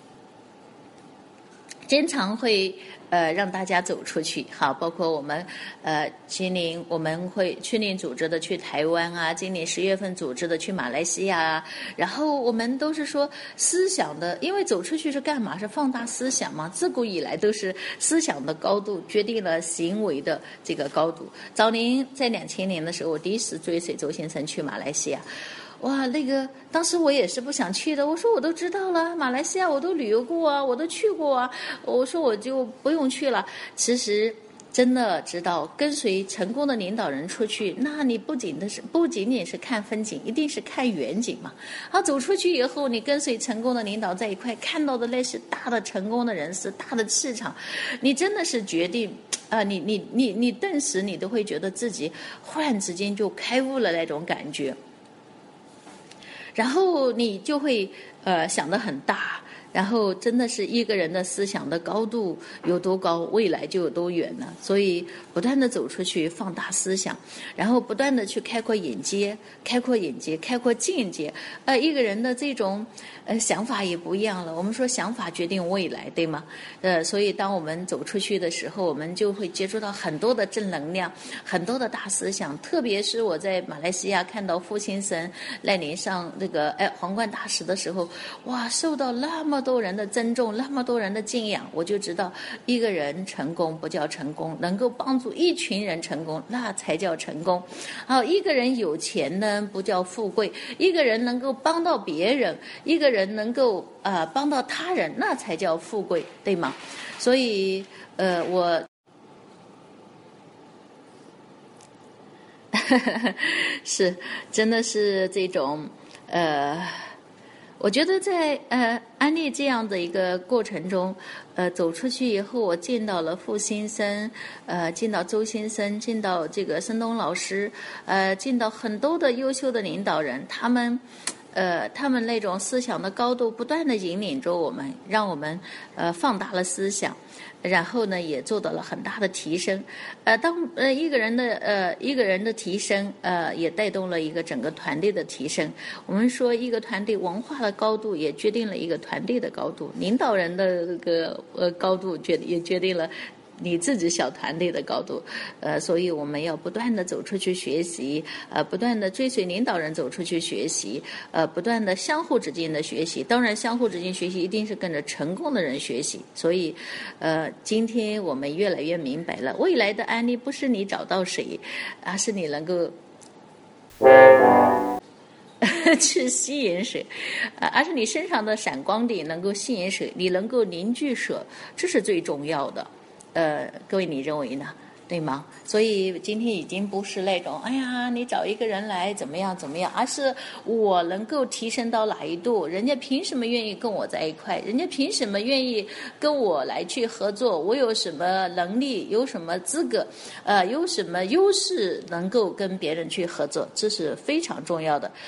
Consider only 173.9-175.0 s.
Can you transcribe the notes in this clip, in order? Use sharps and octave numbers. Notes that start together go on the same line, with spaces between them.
A2 C3
G2 B2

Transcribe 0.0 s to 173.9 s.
经常会呃让大家走出去，好，包括我们呃今年我们会去年组织的去台湾啊，今年十月份组织的去马来西亚啊，然后我们都是说思想的，因为走出去是干嘛？是放大思想嘛？自古以来都是思想的高度决定了行为的这个高度。早年在两千年的时候，我第一次追随周先生去马来西亚。哇，那个当时我也是不想去的。我说我都知道了，马来西亚我都旅游过啊，我都去过啊。我说我就不用去了。其实真的知道跟随成功的领导人出去，那你不仅的是不仅仅是看风景，一定是看远景嘛。好，走出去以后，你跟随成功的领导在一块，看到的那些大的成功的人士，大的气场，你真的是决定啊，你你你你顿时你都会觉得自己忽然之间就开悟了那种感觉，然后你就会呃想的很大。然后，真的是一个人的思想的高度有多高，未来就有多远呢？所以，不断的走出去，放大思想，然后不断的去开阔眼界，开阔眼界，开阔见解。呃，一个人的这种呃想法也不一样了。我们说，想法决定未来，对吗？呃，所以当我们走出去的时候，我们就会接触到很多的正能量，很多的大思想。特别是我在马来西亚看到父亲神来临上那个哎皇冠大使的时候，哇，受到那么。多人的尊重，那么多人的敬仰，我就知道，一个人成功不叫成功，能够帮助一群人成功，那才叫成功。好，一个人有钱呢，不叫富贵；一个人能够帮到别人，一个人能够啊帮到他人，那才叫富贵，对吗？所以，呃，我是真的是这种呃。我觉得在呃安利这样的一个过程中，呃走出去以后，我见到了傅先生，呃见到周先生，见到这个申东老师，呃见到很多的优秀的领导人，他们，呃他们那种思想的高度不断的引领着我们，让我们呃放大了思想。然后呢，也做到了很大的提升。呃，当呃一个人的呃一个人的提升，呃，也带动了一个整个团队的提升。我们说，一个团队文化的高度，也决定了一个团队的高度；领导人的这个呃高度，决也决定了。你自己小团队的高度，呃，所以我们要不断的走出去学习，呃，不断的追随领导人走出去学习，呃，不断的相互之间的学习。当然，相互之间学习一定是跟着成功的人学习。所以，呃，今天我们越来越明白了，未来的案例不是你找到谁，而是你能够